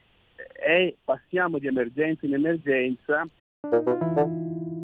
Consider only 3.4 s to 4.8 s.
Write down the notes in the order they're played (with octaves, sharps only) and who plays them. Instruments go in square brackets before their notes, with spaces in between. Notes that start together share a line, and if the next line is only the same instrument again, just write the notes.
[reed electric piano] D4
[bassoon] A#2 [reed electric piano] D#4
[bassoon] B2
[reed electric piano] F4
E3 E4
[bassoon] D3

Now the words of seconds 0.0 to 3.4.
è, passiamo di emergenza in emergenza